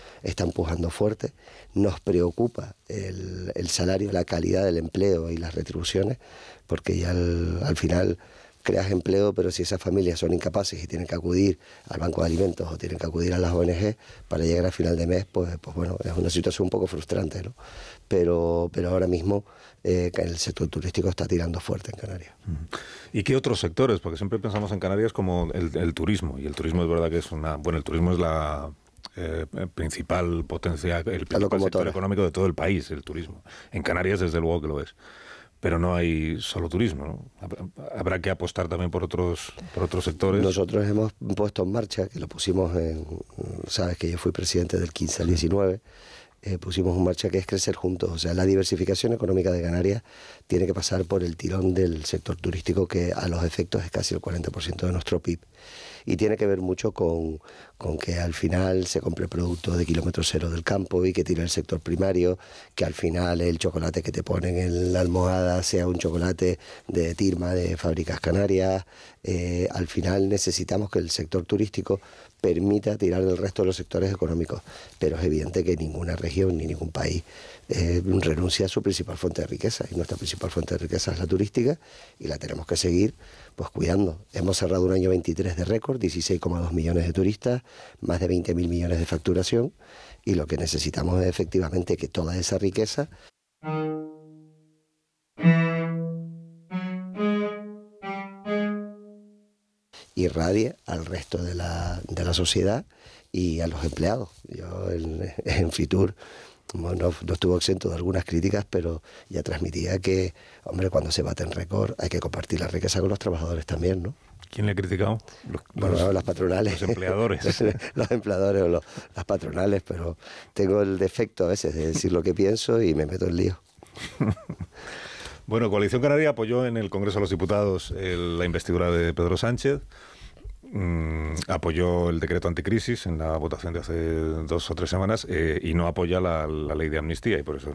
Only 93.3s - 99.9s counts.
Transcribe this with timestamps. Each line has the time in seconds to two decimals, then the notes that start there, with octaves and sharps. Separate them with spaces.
93.63 D#3
95.39 E3
96.71 F#3
97.15 G#3
98.02 G3
98.46 G#3